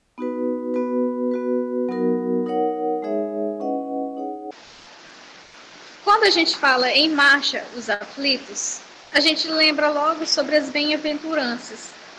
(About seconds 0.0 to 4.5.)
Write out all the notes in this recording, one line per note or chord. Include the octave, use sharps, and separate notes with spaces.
B3 D#4 F#4 B4
B3 F#4 B4
B3 F#4 B4
F#3 B3 D#4 F#4 A#4
D#4 A#4 C#5 F#5
G#3 D#4 G#4 C#5 E5
C#4 E4 B4 D#5 F#5
D#4 G#4 C#5 F#5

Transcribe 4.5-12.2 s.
Quando a gente fala em marcha os aflitos, a gente lembra logo sobre as bem-aventuranças